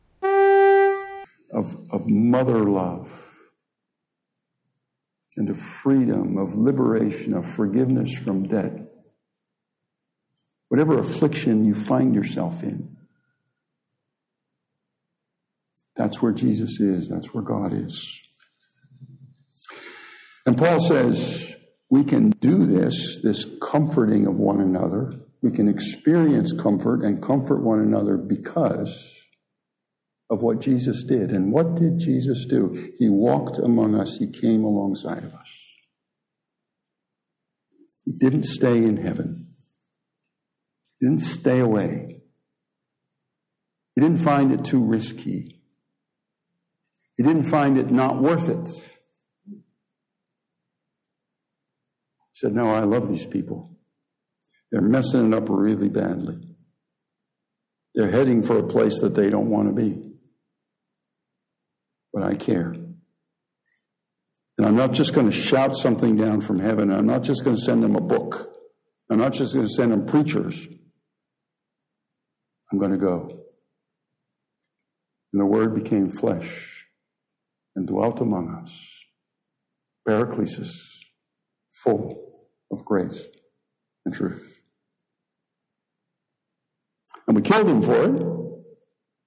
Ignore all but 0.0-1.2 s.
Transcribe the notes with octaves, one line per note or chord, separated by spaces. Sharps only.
G4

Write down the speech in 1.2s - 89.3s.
of, of mother love and of freedom, of liberation, of forgiveness from debt. Whatever affliction you find yourself in, that's where Jesus is. That's where God is. And Paul says we can do this, this comforting of one another. We can experience comfort and comfort one another because of what Jesus did. And what did Jesus do? He walked among us, He came alongside of us. He didn't stay in heaven, He didn't stay away, He didn't find it too risky. He didn't find it not worth it. He said, No, I love these people. They're messing it up really badly. They're heading for a place that they don't want to be. But I care. And I'm not just going to shout something down from heaven. I'm not just going to send them a book. I'm not just going to send them preachers. I'm going to go. And the word became flesh and dwelt among us. Paraclesis, full of grace and truth. And we killed him for it.